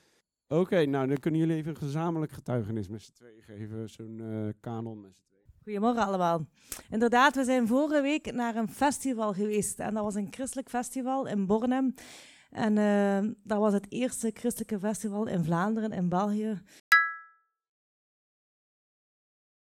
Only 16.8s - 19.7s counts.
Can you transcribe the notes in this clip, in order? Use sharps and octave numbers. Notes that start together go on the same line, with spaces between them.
E6 G#6 B6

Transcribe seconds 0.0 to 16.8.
Oké, nou dan kunnen jullie even een gezamenlijk getuigenis met z'n tweeën geven. Zo'n kanon met z'n tweeën. Goedemorgen allemaal. Inderdaad, we zijn vorige week naar een festival geweest. En dat was een christelijk festival in Bornem. En uh, dat was het eerste christelijke festival in Vlaanderen, in België,